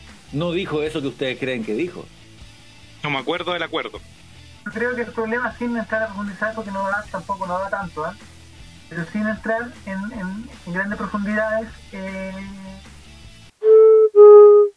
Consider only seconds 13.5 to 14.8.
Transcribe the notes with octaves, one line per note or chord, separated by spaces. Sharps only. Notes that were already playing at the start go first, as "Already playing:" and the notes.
A4
G#4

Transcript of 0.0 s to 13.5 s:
no dijo eso que ustedes creen que dijo. No me acuerdo del acuerdo. Yo creo que el problema, sin entrar a profundizar, porque no da, tampoco no da tanto, ¿eh? pero sin entrar en, en- en grandes profundidades, eh,